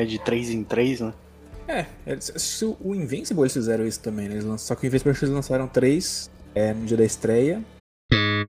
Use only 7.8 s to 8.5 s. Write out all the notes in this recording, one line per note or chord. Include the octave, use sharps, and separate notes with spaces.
G#2